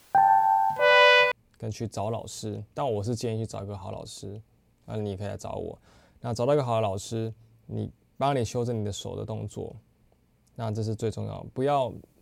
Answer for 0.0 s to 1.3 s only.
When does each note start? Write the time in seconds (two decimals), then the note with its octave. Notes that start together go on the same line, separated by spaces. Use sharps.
0.15 G5 A5
0.79 B4 D5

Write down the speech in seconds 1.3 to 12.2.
跟去找老师。但我是建议去找一个好老师，那你可以来找我。那找到一个好的老师，你帮你修正你的手的动作，那这是最重要，不要。